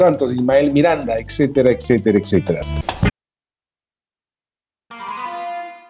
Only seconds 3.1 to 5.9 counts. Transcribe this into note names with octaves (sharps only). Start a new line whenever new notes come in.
A#3
G3
G#3
B3
F4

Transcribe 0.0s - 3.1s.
Santos, Ismael Miranda, etcétera, etcétera, etcétera.